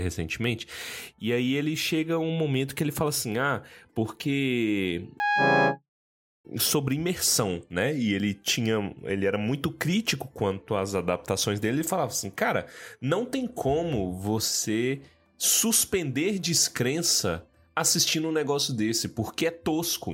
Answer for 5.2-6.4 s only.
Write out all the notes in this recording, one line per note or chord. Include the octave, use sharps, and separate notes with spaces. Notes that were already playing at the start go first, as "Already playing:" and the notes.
Already playing: G#5
C#3 E3 G3 C4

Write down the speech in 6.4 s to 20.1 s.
sobre imersão, né? E ele tinha. Ele era muito crítico quanto às adaptações dele. Ele falava assim: cara, não tem como você suspender descrença assistindo um negócio desse, porque é tosco,